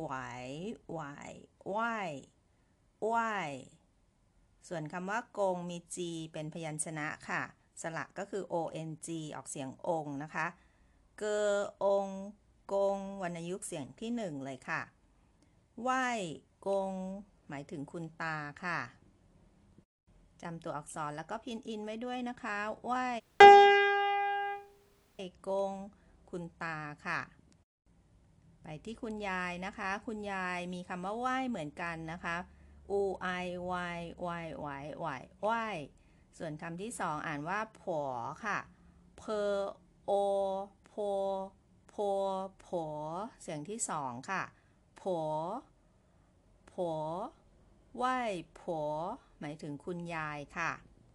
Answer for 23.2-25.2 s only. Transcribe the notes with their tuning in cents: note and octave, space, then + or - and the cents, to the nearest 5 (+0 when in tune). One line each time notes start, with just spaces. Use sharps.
G4 +45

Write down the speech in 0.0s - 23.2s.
y y y y ส่วนคำว่ากงมี g เป็นพยัญชนะค่ะ สระก็คือ o n g ออกเสียงองนะคะ เกออง กงวรรณยุกต์เสียงที่ 1 เลยค่ะ y กงหมายถึงคุณตาค่ะจำตัวอักษรแล้วก็พินอินไว้ด้วยนะคะไหว